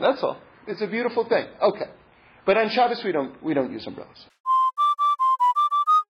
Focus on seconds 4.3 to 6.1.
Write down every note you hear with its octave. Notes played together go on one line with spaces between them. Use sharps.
C6
D6
D6
C6
B5
D6
D6
D#6